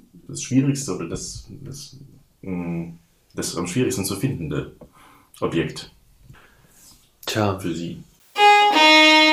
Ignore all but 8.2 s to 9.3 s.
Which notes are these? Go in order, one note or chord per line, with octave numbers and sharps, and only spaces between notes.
G#4
D#4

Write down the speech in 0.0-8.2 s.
das Schwierigste oder das, das, mh, das am schwierigsten zu findende Objekt Tja, für Sie?